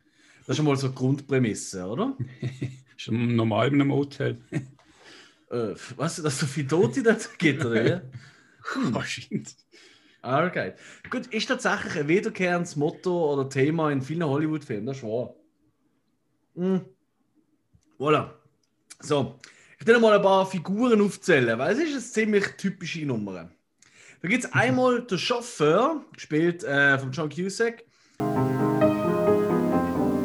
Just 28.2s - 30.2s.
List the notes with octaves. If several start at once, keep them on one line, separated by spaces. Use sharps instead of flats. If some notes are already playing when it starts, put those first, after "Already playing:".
Already playing: C3 D#3 G#3 F5
C3
D#3 G#3
G#2 D#5
F3 G#3
G#2 G#4
F3 G#3 B3
F2 C4
D3 G3 B3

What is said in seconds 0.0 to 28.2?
Das ist schon mal so eine Grundprämisse, oder? ist normal in einem Hotel. äh, was, dass so viele Tote dort gibt, oder? Hm. Wahrscheinlich. Okay. Gut, ist tatsächlich ein wiederkehrendes Motto oder Thema in vielen Hollywood-Filmen, das ist wahr. Mm. Voilà. So, ich will mal ein paar Figuren aufzählen, weil es ist eine ziemlich typische Nummer. Da gibt es einmal den Chauffeur, gespielt äh, von John Cusack,